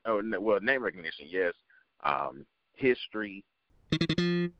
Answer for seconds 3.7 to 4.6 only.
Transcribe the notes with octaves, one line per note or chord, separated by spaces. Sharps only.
D#3
E3
D#3
F3